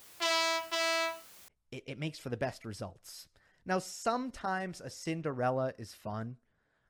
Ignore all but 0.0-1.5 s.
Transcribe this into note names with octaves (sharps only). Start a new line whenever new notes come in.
E4
E4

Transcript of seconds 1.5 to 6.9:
it, it makes for the best results. Now, sometimes a Cinderella is fun,